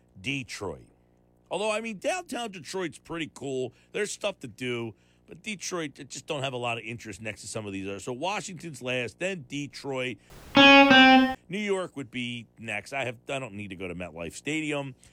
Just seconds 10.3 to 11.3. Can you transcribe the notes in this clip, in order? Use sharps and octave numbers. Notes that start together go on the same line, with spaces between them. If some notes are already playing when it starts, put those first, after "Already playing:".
C#4
C4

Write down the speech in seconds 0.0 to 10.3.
Detroit. Although, I mean, downtown Detroit's pretty cool. There's stuff to do, but Detroit just don't have a lot of interest next to some of these others. So Washington's last, then Detroit.